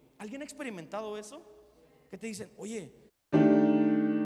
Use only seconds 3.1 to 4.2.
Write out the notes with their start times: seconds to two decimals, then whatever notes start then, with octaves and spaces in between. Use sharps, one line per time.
3.33 D#3 A3 D4 G4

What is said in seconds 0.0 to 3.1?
¿Alguien ha experimentado eso? Que te dicen, oye,